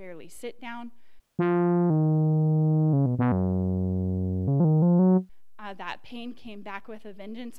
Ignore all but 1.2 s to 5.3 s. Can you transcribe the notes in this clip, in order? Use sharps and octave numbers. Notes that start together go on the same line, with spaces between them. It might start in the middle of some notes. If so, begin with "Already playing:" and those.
F3
D#3
C#3
B2
B2
F#2
C#3
F3
D#3
F3
F#3